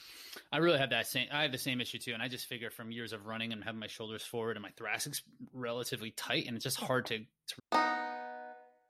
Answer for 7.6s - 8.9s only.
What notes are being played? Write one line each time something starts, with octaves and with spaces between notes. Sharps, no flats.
B3 D#4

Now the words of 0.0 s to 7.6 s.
I really have that same. I have the same issue too, and I just figure from years of running and having my shoulders forward and my thoracic's relatively tight, and it's just hard to to